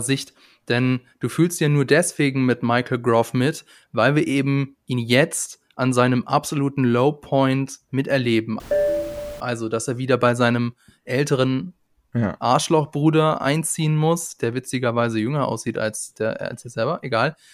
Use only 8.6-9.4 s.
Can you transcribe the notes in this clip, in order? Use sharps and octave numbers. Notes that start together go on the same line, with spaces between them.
G#4 D5
E4
D5
D5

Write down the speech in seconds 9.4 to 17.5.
Also, dass er wieder bei seinem älteren ja. Arschlochbruder einziehen muss, der witzigerweise jünger aussieht als, der, als er selber, egal,